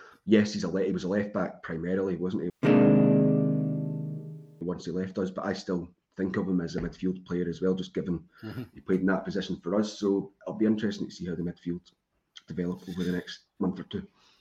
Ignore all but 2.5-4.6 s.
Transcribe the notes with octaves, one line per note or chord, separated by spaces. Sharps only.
C3 D#3 G#3 A#3 D4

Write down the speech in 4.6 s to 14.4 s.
Once he left us, but I still think of him as a midfield player as well, just given mm-hmm. he played in that position for us. So it'll be interesting to see how the midfield develop over the next month or two.